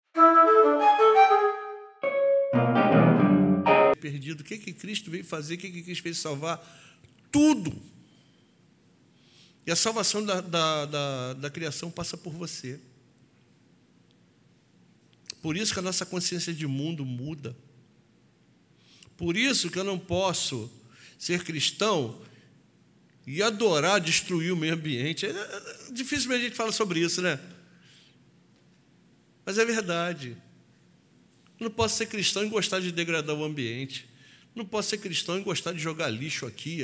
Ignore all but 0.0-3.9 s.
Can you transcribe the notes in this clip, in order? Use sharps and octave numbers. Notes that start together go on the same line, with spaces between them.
E4
E4
A4
D4
G#5
A4
G5
G#4
C#5
B2 A#3
G#3 C#4 D#4 G4
B2 E3 G3 G#3 A#3 B3
F#2 D3 G3
C#4 G#4 C#5 D#5 G5 A#5